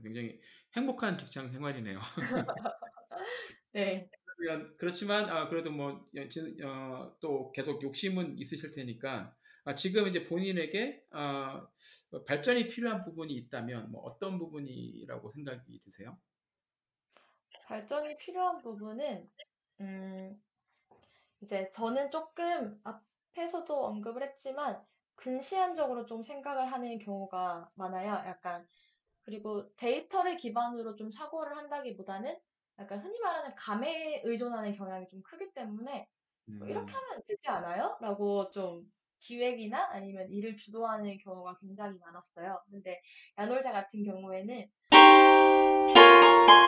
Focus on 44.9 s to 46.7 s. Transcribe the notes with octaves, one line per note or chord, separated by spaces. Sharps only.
D#4 G4 C5 A#5 C#6
F4 A#4 C#5 G#5 C6
A#5 C#6
G#5 C6